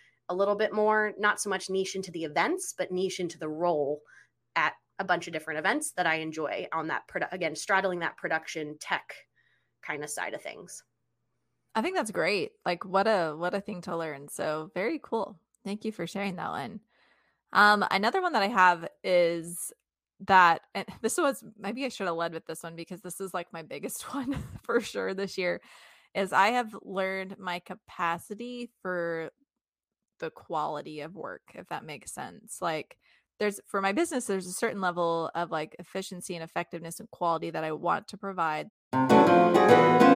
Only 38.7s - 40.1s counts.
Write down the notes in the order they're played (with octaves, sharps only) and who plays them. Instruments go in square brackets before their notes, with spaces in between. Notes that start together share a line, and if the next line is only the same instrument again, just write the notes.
[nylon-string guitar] C3
D3 E3 F#3 A3 C#4 F#4
F3
G3 F#4 G#4
E3 B3 F#4 B4
B3 C#4 F4 C5